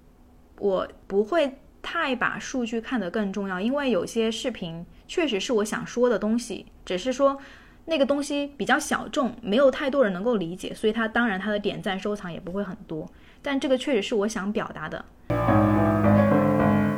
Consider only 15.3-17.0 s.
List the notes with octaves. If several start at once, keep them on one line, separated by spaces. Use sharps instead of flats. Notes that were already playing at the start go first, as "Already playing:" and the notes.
Already playing: A#1 E3 D5
G#2 C#5
E3
G#1 D5
C#5
D3 C5
G#1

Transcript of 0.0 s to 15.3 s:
我不会太把数据看得更重要，因为有些视频确实是我想说的东西，只是说那个东西比较小众，没有太多人能够理解，所以它当然它的点赞收藏也不会很多。但这个确实是我想表达的，